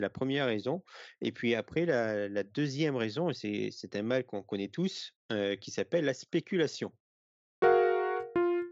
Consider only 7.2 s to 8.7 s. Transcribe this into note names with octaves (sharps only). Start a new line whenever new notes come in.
F#4 G#4 A#4 F5 F#5
F4